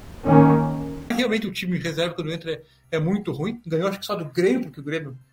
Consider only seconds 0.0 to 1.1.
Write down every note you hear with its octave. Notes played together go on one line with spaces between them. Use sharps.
D#3 A#3 C#4